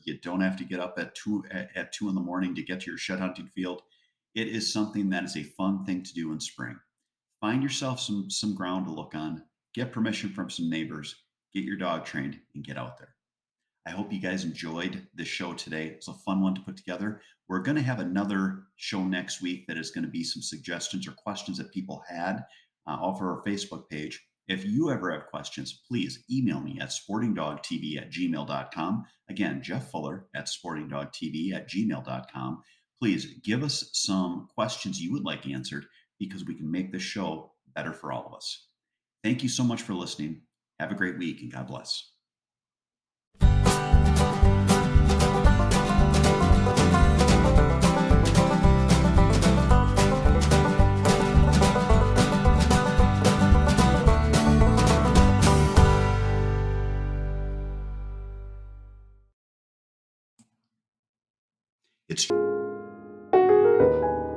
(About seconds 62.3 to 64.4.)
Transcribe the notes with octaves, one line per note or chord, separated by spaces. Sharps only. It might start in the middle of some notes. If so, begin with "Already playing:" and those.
Already playing: G#3 F4 G#4
F#4
G#4
A#4
D#2 D#3 A#3 D#4 B4
G#5